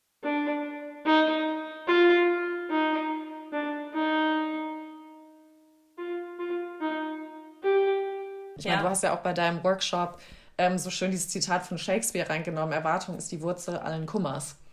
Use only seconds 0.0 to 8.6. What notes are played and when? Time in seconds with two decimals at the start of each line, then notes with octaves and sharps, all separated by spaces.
0.23 D4
1.06 D#4
1.87 F4
2.70 D#4
3.52 D4
3.94 D#4
5.98 F4
6.39 F4
6.81 D#4
7.63 G4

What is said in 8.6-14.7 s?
Ich Ja. meine, du hast ja auch bei deinem Workshop ähm, so schön dieses Zitat von Shakespeare reingenommen. Erwartung ist die Wurzel allen Kummers.